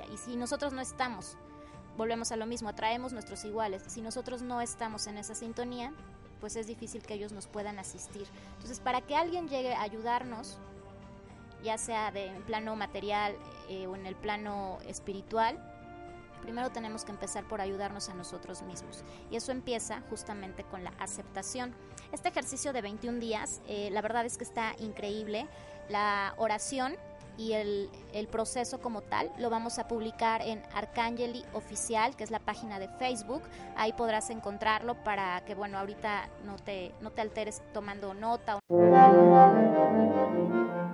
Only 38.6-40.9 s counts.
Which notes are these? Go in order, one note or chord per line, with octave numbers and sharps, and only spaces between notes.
A2 F3
G3 C4 G4
A2 F3
G3 C4 G4
D#3 A3
C4 D#4
G2 A3
C4 D#4
A2 F3
A#3 F4
F3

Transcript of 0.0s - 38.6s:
Y si nosotros no estamos, volvemos a lo mismo, atraemos nuestros iguales. Si nosotros no estamos en esa sintonía, pues es difícil que ellos nos puedan asistir. Entonces, para que alguien llegue a ayudarnos, ya sea de, en plano material eh, o en el plano espiritual, primero tenemos que empezar por ayudarnos a nosotros mismos. Y eso empieza justamente con la aceptación. Este ejercicio de 21 días, eh, la verdad es que está increíble. La oración y el, proceso como tal lo vamos a publicar en Arcangeli Oficial, que es la página de Facebook. Ahí podrás encontrarlo para que, bueno, ahorita no te, no te alteres tomando nota o